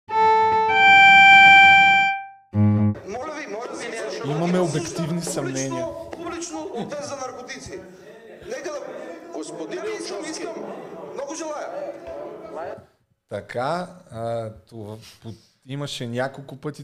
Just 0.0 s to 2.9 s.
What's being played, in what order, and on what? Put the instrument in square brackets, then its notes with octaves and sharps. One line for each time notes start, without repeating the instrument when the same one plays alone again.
[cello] A4
G5
G#2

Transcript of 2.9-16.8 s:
Моля ви, моля ви. Имаме обективни съмнения. Публично от тези за наркотици. Нека да... Господин не, искам, искам. Много желая. Така, а, това, под, имаше няколко пъти